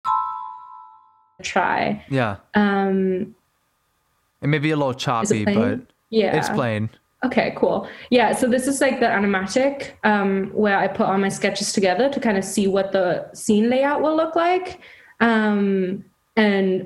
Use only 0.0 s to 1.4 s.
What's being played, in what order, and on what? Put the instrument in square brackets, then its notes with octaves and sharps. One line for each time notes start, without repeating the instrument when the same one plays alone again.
[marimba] A5 B5 C6 E6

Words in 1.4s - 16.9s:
try. Yeah. Um, It may be a little choppy, but yeah, it's plain. Okay, cool. Yeah, so this is like the animatic um, where I put all my sketches together to kind of see what the scene layout will look like um, and